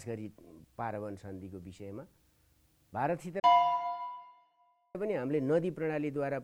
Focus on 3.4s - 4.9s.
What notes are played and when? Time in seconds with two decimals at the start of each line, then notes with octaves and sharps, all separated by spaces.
3.44 F5 B5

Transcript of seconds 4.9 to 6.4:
पनि हामीले नदी प्रणालीद्वारा